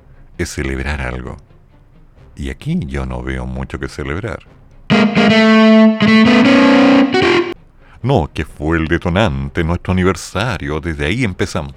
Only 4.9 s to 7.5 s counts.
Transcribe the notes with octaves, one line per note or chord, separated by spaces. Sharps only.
G#3 A#3
G#3 A#3
A3
G#3
A3
A3 B3
B3 C#4
F#4
F4 G4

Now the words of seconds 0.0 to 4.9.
es celebrar algo y aquí yo no veo mucho que celebrar.